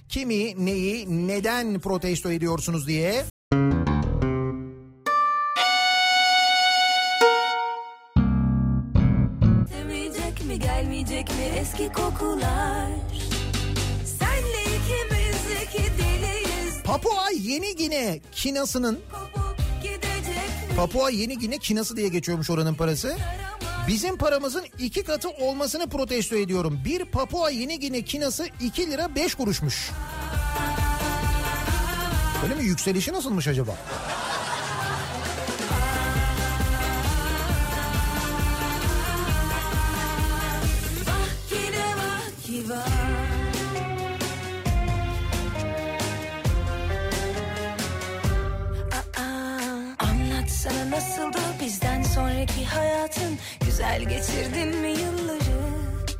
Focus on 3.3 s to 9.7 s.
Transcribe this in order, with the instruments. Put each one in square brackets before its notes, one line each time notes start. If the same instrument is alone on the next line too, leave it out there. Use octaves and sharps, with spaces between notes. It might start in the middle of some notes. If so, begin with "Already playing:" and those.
[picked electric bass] C#3
E2
D2
D#1
C3
[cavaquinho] D5
[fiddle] F#5
[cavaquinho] A#4
[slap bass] C2 A#3
E1 C2 A2
E1 A2 F#3